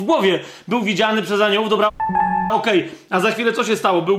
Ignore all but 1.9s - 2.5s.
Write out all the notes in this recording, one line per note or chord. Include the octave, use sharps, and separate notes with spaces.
A5
F#3
G#5
A5